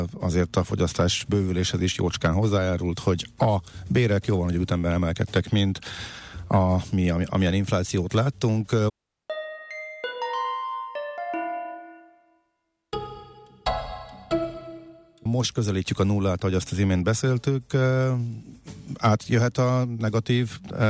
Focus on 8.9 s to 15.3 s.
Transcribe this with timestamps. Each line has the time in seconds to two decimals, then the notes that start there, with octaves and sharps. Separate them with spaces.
9.30 D#5
9.71 C7
10.04 B4
10.22 A#5
10.33 C6
10.95 D5
11.18 F5
11.34 E4
12.93 G#4
13.66 C#5 E5 F#5 G#5 B5 C6
14.31 E4 E5